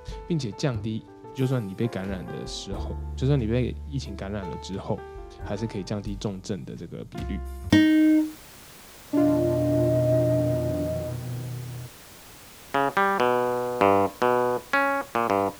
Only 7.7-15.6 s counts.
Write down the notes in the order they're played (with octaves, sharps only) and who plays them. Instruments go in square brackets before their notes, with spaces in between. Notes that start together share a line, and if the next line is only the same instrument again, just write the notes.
[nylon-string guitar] D#4
[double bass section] F2 B2 D#3 [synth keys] D4 F4 [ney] D#5
[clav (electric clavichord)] C#3
G3
B2
G2
B2
C#4
A#2
G2